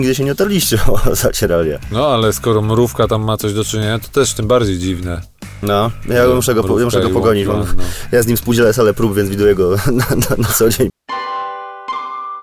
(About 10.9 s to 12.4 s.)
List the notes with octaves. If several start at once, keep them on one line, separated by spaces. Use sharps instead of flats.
G4 B4 D5 C6
C6
D6